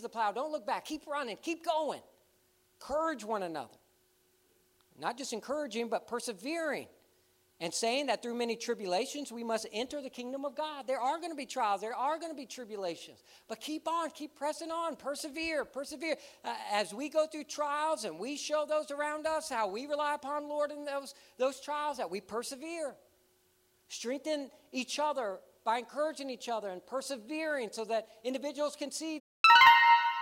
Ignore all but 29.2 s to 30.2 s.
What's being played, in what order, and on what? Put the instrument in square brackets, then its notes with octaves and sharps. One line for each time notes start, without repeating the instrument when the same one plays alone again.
[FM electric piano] E6
A#5
F#6
C6
A#5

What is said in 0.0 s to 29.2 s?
to the plow. Don't look back. Keep running. Keep going. Encourage one another. Not just encouraging, but persevering and saying that through many tribulations we must enter the kingdom of God. There are going to be trials, there are going to be tribulations, but keep on, keep pressing on, persevere, persevere. Uh, as we go through trials and we show those around us how we rely upon Lord in those, those trials, that we persevere. Strengthen each other by encouraging each other and persevering so that individuals can see